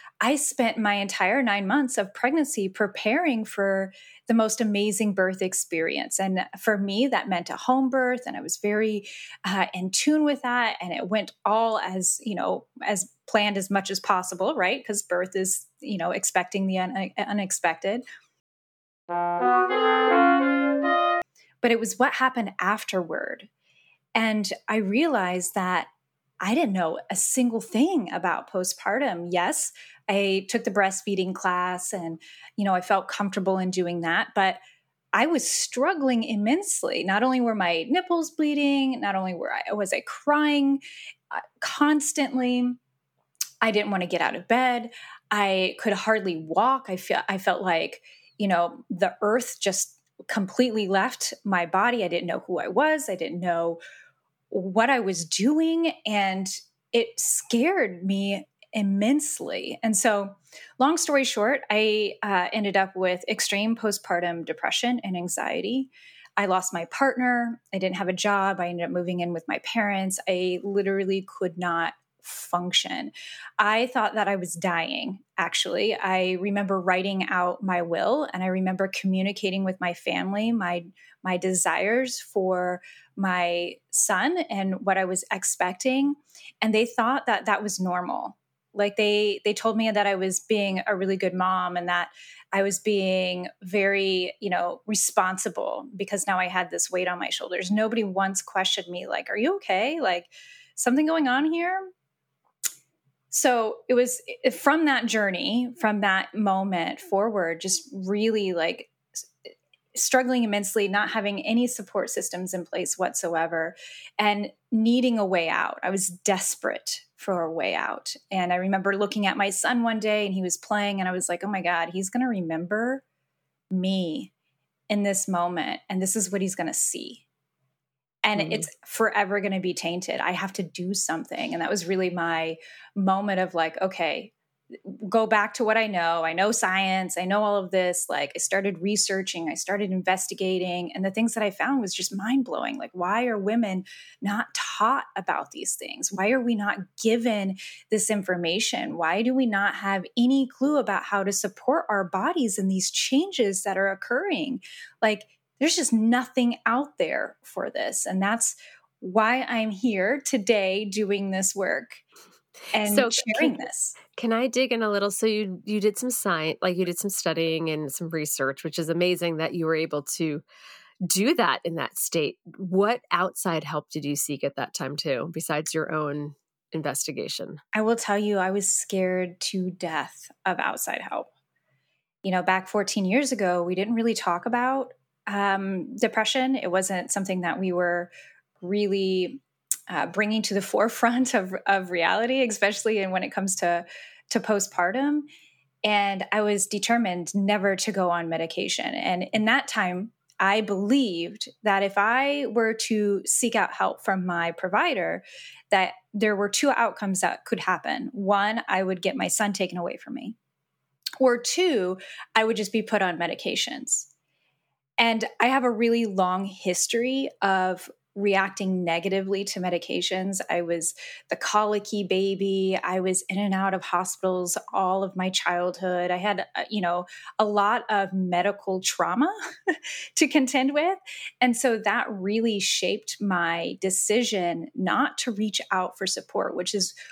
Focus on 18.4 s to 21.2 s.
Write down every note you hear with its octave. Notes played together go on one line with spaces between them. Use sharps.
F3
B3 F#4
C4 G#4 A4 B4
C#4 F4 F#4
F4 C5 D5
F4 D#5